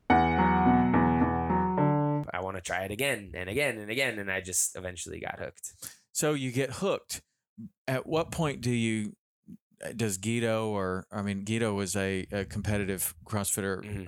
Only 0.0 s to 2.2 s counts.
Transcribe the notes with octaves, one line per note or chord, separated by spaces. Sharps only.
E2 F#5
F#3
B2
E2
E2
F#3
D3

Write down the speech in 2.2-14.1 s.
I want to try it again and again and again. And I just eventually got hooked. So you get hooked. At what point do you does Guido or I mean Guido was a, a competitive CrossFitter Mhm.